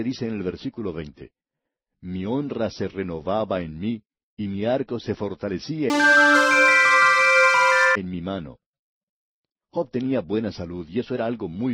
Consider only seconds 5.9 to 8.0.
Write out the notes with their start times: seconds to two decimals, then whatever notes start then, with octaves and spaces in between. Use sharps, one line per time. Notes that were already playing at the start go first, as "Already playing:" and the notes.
Already playing: D4
6.00 G6
6.17 E6
6.33 C5 F6
6.51 D7
6.68 B6
6.85 D6
7.02 F6
7.19 D7
7.37 F6
7.54 B5
7.72 A6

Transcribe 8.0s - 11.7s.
en mi mano. Job tenía buena salud, y eso era algo muy